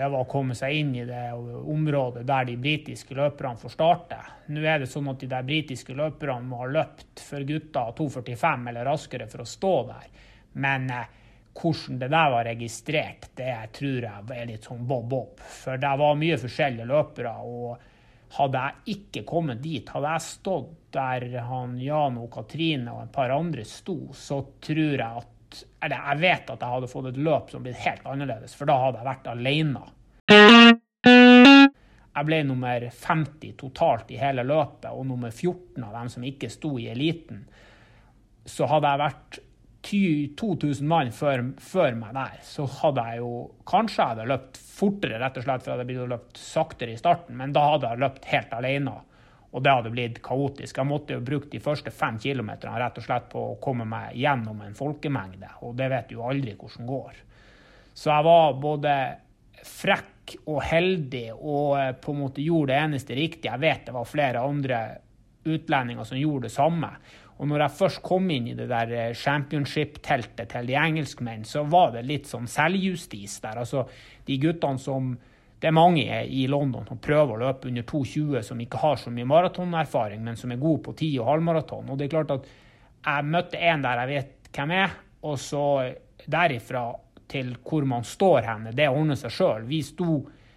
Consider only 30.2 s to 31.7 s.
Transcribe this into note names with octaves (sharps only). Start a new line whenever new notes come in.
G#3
A#3
B3
C#4